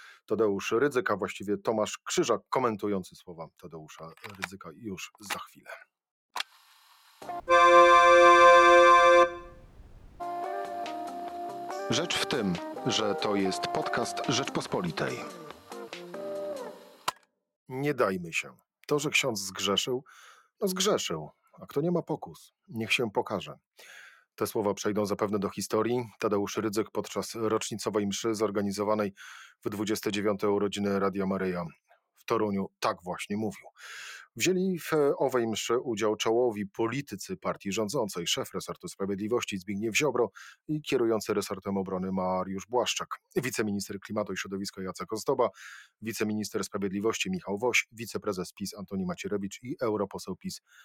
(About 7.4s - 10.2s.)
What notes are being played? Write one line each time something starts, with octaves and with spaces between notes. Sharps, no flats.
F4 C5 D6